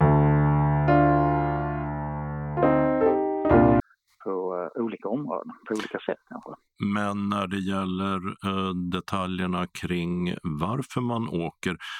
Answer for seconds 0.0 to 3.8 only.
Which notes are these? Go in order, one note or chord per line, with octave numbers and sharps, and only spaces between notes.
D2 D3
D4 F4
F4
C4 D#4
A4
D#4 G4
D#4
C2 A#2 D4 F4